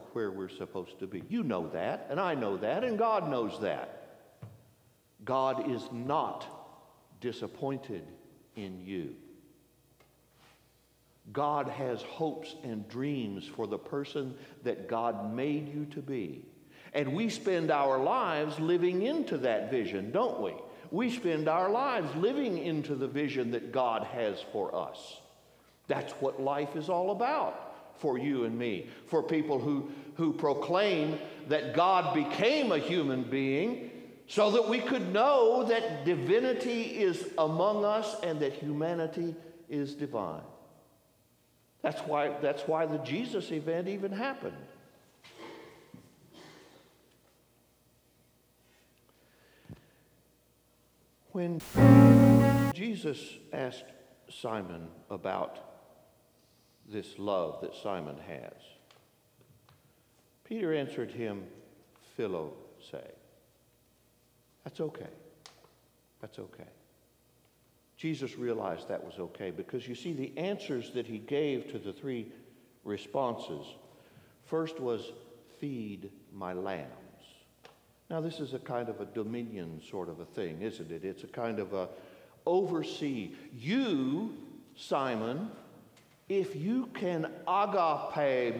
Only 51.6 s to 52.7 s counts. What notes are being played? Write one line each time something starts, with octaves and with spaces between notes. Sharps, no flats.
A#1 A#2 G3 A#3 C4 C#4
C#4